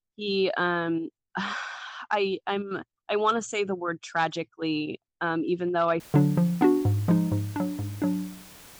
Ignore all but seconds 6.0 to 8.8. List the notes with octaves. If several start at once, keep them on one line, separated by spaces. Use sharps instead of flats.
D3 F#3 D4
F3
B3 D4 F#4
G#2
F3 G#3 D#4
G#2
F#3 D4
G#2
F#3 D4